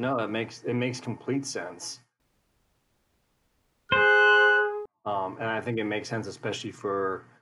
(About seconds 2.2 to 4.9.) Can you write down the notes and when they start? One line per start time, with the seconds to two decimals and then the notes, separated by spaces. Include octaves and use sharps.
3.92 G#4 C5 F#6